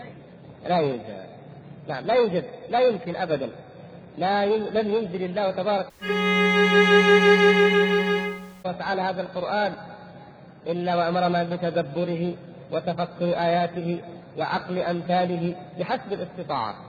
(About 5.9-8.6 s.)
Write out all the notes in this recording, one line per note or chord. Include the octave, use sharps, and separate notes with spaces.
F#3 G#4